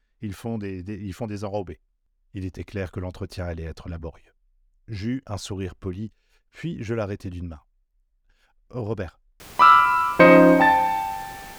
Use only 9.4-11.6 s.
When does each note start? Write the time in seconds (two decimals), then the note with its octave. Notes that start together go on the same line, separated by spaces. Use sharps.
9.59 B5 D6 E6 F6
10.19 F3 C#4 D#4 C5 D#5 C#7
10.60 G5 A5 A6